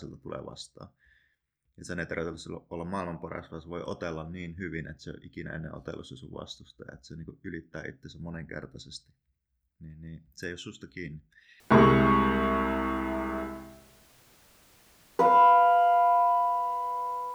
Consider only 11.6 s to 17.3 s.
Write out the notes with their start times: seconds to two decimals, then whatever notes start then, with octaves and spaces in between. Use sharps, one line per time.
11.71 C2 C3 G#3 C#6
15.19 B4 F5